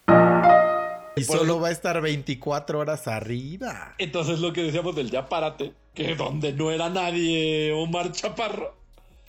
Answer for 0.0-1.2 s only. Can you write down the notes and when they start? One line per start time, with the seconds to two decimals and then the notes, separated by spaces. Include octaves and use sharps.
0.08 A#1 A#2 F3 D#5
0.43 F5
0.49 D#5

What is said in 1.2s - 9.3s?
Y solo eso- va a estar 24 horas arriba. Entonces lo que decíamos del ya párate, que donde no era nadie Omar Chaparro.